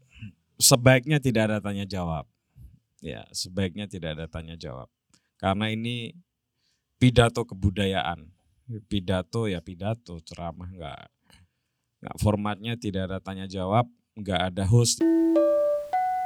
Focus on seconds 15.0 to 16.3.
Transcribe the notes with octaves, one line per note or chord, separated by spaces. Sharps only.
E4
D5
F#5